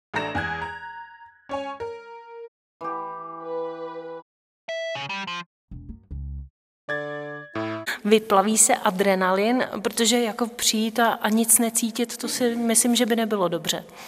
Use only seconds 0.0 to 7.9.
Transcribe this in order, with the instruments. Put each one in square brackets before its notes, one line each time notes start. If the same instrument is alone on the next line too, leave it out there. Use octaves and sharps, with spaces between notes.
[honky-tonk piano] A1 A3 D4 A#5 A#6 E7
E2 G#5 F#6 G#6
A#5
C#4 C#5 G#5
A#4
[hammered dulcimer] E3 G4
[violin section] B4
[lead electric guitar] E5
C#3
G3
F3
[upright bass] E1
F#2
C#2
[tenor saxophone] D3 [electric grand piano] D5 G#6 A6
[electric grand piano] A2 [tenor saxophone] E4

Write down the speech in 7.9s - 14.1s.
vyplaví se adrenalin, protože jako přijít a, a nic necítit, to si myslím, že by nebylo dobře.